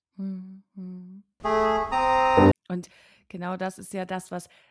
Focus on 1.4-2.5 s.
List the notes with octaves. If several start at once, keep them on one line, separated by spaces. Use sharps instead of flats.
A3 G#4
C4 A#5 D#6
G2 B3